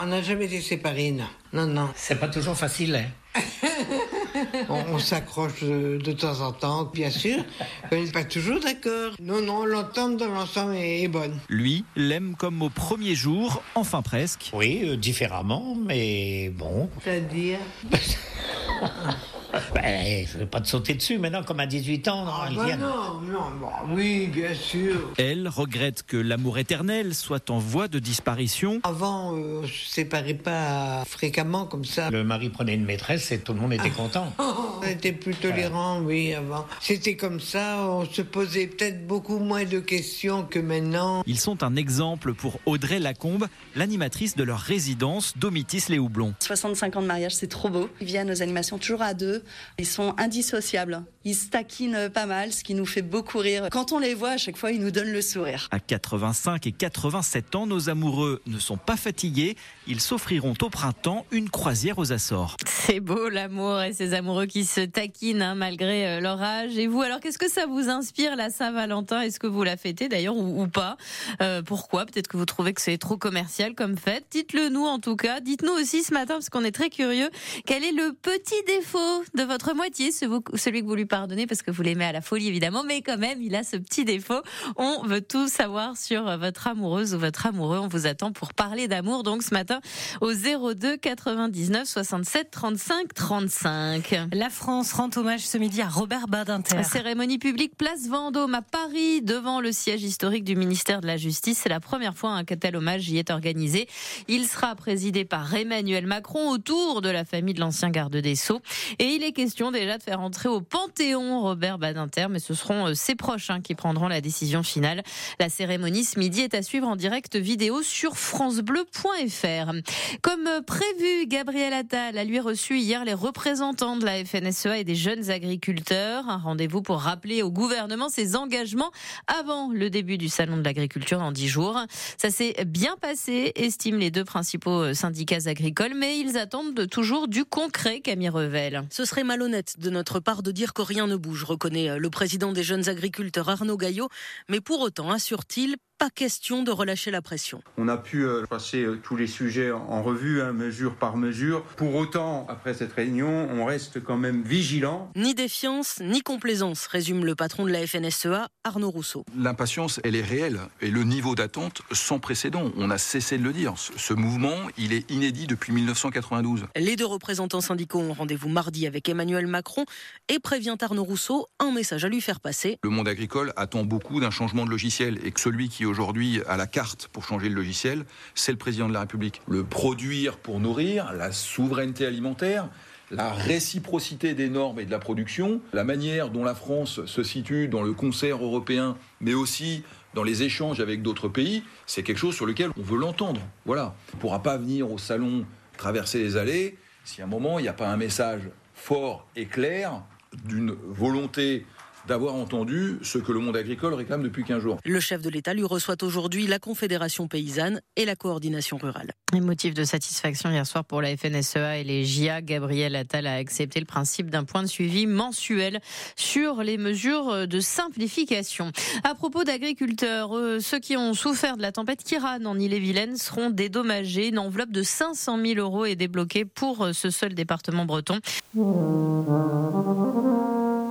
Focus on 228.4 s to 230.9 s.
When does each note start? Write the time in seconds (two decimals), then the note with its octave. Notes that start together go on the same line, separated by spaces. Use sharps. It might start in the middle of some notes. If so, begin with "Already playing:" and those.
228.54 A3
228.63 G3
228.72 F3
228.81 D#3
229.25 D3
229.36 D#3
229.49 D3
229.61 D#3
229.72 G3
229.84 G3
229.96 G3
230.04 C4
230.13 A#3
230.23 C4
230.31 A#3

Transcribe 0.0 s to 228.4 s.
On n'a jamais été séparés, non. Non, non. C'est pas toujours facile, hein on, s'accroche de, temps en temps, bien sûr. On n'est pas toujours d'accord. Non, non, l'entente dans l'ensemble est, bonne. Lui l'aime comme au premier jour, enfin presque. Oui, euh, différemment, mais bon. C'est-à-dire? Ben, je vais pas te sauter dessus maintenant, comme à 18 ans. Ah, bah non, non, bah oui, bien sûr. Elle regrette que l'amour éternel soit en voie de disparition. Avant, euh, on se séparait pas fréquemment comme ça. Le mari prenait une maîtresse et tout le monde était content. on était plus tolérant, oui, avant. C'était comme ça, on se posait peut-être beaucoup moins de questions que maintenant. Ils sont un exemple pour Audrey Lacombe, l'animatrice de leur résidence Domitis les Houblons. 65 ans de mariage, c'est trop beau. Ils viennent aux animations toujours à deux. Ils sont indissociables. Ils se taquinent pas mal, ce qui nous fait beaucoup rire. Quand on les voit, à chaque fois, ils nous donnent le sourire. À 85 et 87 ans, nos amoureux ne sont pas fatigués. Ils s'offriront au printemps une croisière aux Açores. C'est beau l'amour et ces amoureux qui se taquinent hein, malgré euh, leur âge. Et vous, alors qu'est-ce que ça vous inspire la Saint-Valentin? Est-ce que vous la fêtez d'ailleurs ou, pas? Euh, Pourquoi? Peut-être que vous trouvez que c'est trop commercial comme fête. Dites-le nous en tout cas. Dites-nous aussi ce matin parce qu'on est très curieux. Quel est le petit défaut de votre moitié, celui que vous lui pardonnez parce que vous l'aimez à la folie évidemment, mais quand même il a ce petit défaut. On veut tout savoir sur votre amoureuse ou votre amoureux. On vous attend pour parler d'amour donc ce matin au 02 99 67 35 35. La France rend hommage ce midi à Robert Badinter. Cérémonie publique place Vendôme à Paris devant le siège historique du ministère de la Justice. C'est la première fois qu'un tel hommage y est organisé. Il sera présidé par Emmanuel Macron autour de la famille de l'ancien garde des Sceaux et il est question déjà de faire entrer au Panthéon Robert Badinter, mais ce seront euh, ses proches hein, qui prendront la décision finale. La cérémonie ce midi est à suivre en direct vidéo sur francebleu.fr. Comme euh, prévu, Gabriel Attal a lui reçu hier les représentants de la FNSEA et des jeunes agriculteurs. Un rendez-vous pour rappeler au gouvernement ses engagements avant le début du salon de l'agriculture dans dix jours. Ça s'est bien passé, estiment les deux principaux euh, syndicats agricoles, mais ils attendent toujours du concret, Camille Revel. Ce serait malhonnête de notre part de dire que rien ne bouge, reconnaît euh, le président des jeunes agriculteurs Arnaud Gaillot, mais pour autant, assure-t-il, pas question de relâcher la pression. On a pu euh, passer euh, tous les sujets en revue, hein, mesure par mesure. Pour autant, après cette réunion, on reste quand même vigilant. Ni défiance, ni complaisance, résume le patron de la FNSEA, Arnaud Rousseau. L'impatience, elle est réelle et le niveau d'attente sans précédent. On a cessé de le dire. Ce mouvement, il est inédit depuis 1992. Les deux représentants syndicaux ont rendez-vous mardi avec Emmanuel Macron et prévient Arnaud Rousseau un message à lui faire passer. Le monde agricole attend beaucoup d'un changement de logiciel et que celui qui aujourd'hui à la carte pour changer le logiciel, c'est le président de la République. Le produire pour nourrir, la souveraineté alimentaire, la réciprocité des normes et de la production, la manière dont la France se situe dans le concert européen, mais aussi dans les échanges avec d'autres pays, c'est quelque chose sur lequel on veut l'entendre. Voilà. On ne pourra pas venir au salon traverser les allées si à un moment il n'y a pas un message fort et clair d'une volonté d'avoir entendu ce que le monde agricole réclame depuis 15 jours. Le chef de l'État lui reçoit aujourd'hui la Confédération paysanne et la coordination rurale. Un motif de satisfaction hier soir pour la FNSEA et les JA. Gabriel Attal a accepté le principe d'un point de suivi mensuel sur les mesures de simplification. À propos d'agriculteurs, euh, ceux qui ont souffert de la tempête Kiran en Ille-et-Vilaine seront dédommagés. Une enveloppe de 500 000 euros est débloquée pour euh, ce seul département breton.